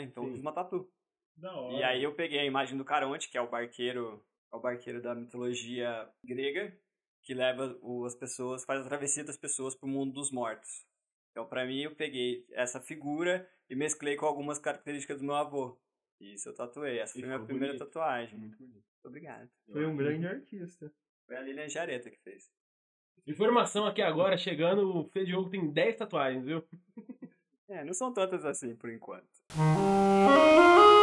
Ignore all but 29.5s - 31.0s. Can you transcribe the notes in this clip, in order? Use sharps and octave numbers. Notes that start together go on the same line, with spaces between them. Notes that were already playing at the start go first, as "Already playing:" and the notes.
D#3
G3
C#4
D#4
F4
G#4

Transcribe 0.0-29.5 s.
Então eu Sim. fiz uma tatu. Da hora. E aí eu peguei a imagem do Caronte, que é o barqueiro, é o barqueiro da mitologia grega, que leva as pessoas, faz a travessia das pessoas pro mundo dos mortos. Então, pra mim, eu peguei essa figura e mesclei com algumas características do meu avô. E isso eu tatuei. Essa foi a minha ficou primeira bonito. tatuagem. Muito bonito. Obrigado. Foi um grande artista. Foi a Lilian Jareta que fez. Informação aqui agora, chegando, o Fê Diogo tem 10 tatuagens, viu? É, não são tantas assim, por enquanto.